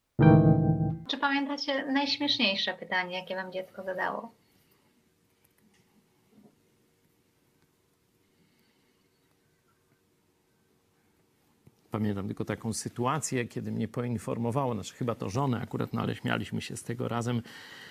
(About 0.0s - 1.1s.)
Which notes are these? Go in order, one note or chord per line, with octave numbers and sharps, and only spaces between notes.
C#2 A2 D#3 E3 G5